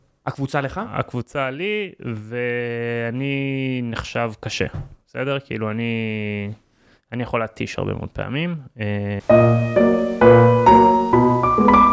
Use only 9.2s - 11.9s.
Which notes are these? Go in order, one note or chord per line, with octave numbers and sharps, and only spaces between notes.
A#2 D#5
F#3 A#3 D5
A#2 B4
F#3 A#3 A#5
B2 B5
D6
G#3 B3
B5
D6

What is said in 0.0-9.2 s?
הקבוצה לך? הקבוצה לי, ואני נחשב קשה, בסדר? כאילו אני, אני יכול להתיש הרבה מאוד פעמים. אה,